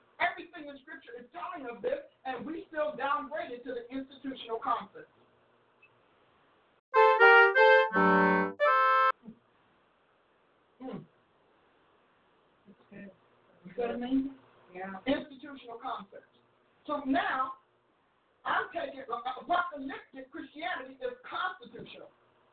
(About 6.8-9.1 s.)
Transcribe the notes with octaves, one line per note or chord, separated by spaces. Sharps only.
A4 C5
G4 A#4
A4 C5
G2 F#3 A3
D5
A4 C5